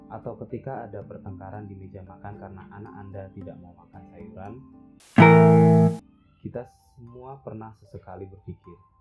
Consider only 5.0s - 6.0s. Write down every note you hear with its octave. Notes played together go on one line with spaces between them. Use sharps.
A2 E3 A#4